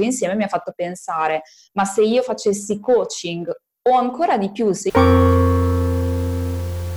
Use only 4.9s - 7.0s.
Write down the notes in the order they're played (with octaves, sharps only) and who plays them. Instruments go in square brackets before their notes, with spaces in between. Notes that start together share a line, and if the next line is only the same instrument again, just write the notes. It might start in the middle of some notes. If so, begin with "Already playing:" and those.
[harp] F2 C#6 D6 [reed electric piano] C4 A#4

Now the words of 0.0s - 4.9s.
insieme mi ha fatto pensare, ma se io facessi coaching o ancora di più, se